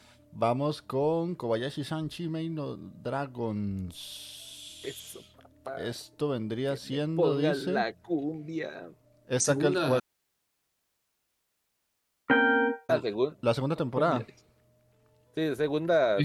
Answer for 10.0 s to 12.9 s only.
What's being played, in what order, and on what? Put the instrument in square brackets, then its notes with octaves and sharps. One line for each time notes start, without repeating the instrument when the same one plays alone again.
[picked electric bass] A#3 C4 C#4 [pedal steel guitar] A#4 G5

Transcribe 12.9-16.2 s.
La, segun- la segunda temporada. sí, segunda, Sí.